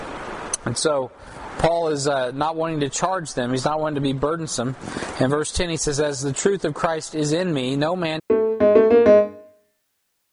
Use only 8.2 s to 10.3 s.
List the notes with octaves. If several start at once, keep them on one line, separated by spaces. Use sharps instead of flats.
A3
G#3
A3
A#3
G#3